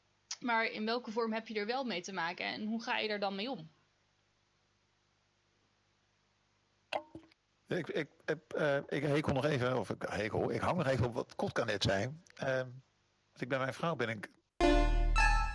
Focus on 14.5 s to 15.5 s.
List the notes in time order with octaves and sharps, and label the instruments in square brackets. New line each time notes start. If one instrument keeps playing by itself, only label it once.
[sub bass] D#1 [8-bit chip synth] D4 F4
[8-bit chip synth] G#5 A5 E6